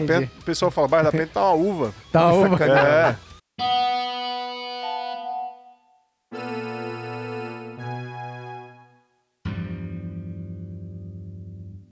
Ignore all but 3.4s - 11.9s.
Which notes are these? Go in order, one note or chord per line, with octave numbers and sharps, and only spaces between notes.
B3 F#5 D#6
F5 A5
F#5
A#2 B3 A4 E6 F6 D#7
B2 G#5
E2 G2 F3 G3